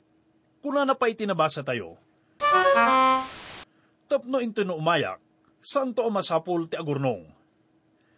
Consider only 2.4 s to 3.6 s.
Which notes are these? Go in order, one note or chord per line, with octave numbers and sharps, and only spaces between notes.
D5
F#4
C#5
A#3
C4